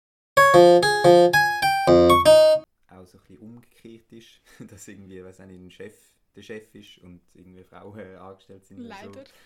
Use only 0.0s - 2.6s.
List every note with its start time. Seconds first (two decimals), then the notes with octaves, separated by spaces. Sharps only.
0.37 C#5
0.54 F3
0.83 G#4
1.05 F3
1.34 G#5
1.62 G5
1.88 F2
2.10 C#6
2.26 D#4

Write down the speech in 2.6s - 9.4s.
auch so ein bisschen umgekehrt ist, dass irgendwie, nicht, ein Chef der Chef ist und irgendwie Frauen angestellt sind. Leider.